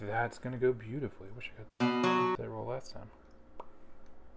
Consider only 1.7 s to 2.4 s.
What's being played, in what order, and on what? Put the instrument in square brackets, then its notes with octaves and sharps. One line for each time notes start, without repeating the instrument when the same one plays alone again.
[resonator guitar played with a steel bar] B2
F#3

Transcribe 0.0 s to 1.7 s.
that's gonna go beautifully. I Wish I got